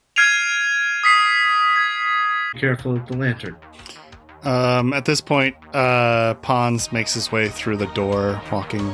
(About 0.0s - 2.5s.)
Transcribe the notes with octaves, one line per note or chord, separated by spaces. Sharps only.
F6 G#6 C7 D7 D#7 F7
D#6 B6 C7
G#6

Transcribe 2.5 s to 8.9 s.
careful of the lantern. Um, at this point, uh, Pons makes his way through the door, walking